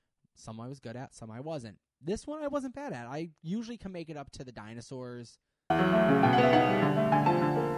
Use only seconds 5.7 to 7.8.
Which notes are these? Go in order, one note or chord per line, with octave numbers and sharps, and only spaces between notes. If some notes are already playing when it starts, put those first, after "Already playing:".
Already playing: E2 F#5
F#3
A3
C#3
B2 G5
F#5
B3 E5
D#4 F#5
G3
D3
A3
D3 G#5
F3 A5
D3
A#3